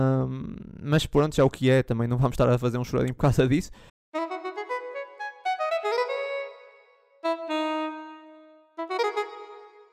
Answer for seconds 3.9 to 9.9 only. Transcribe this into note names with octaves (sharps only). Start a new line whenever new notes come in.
D#4
E4
F#4
F#4
G#4
B4
C#5
G#5
F#5
D#5
E5
G#4
A#4
B4
C#5
E4
D#4
E4
F#4
A#4
G#4
G#4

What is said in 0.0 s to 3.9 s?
Mas pronto, já é o que é, também não vamos estar a fazer um choradinho por causa disso.